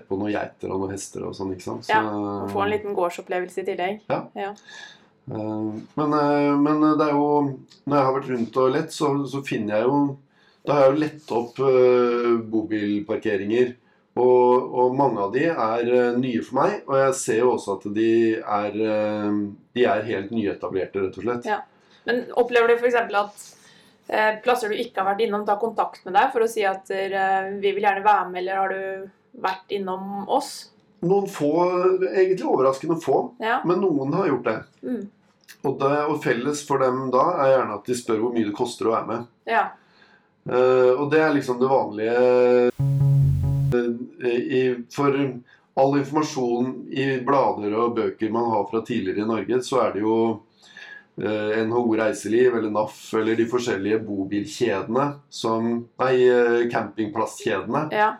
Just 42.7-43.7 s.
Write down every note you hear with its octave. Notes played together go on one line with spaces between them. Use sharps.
C#3
C#3
F1
C#3